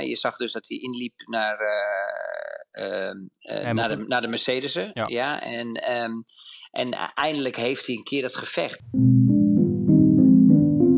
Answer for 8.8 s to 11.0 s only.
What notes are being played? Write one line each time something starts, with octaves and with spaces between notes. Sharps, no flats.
B2 G#3 C4
F3 G#3 D4
D#3 G3 B3 F4
D#3 G3 C4 D#4
F3 G#3 C4
D#3 B3 D4
C4 F4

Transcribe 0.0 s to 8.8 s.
Je zag dus dat hij inliep naar, uh, uh, naar, de, naar de Mercedes'en. Ja. ja. en, um, en eindelijk heeft hij een keer dat gevecht.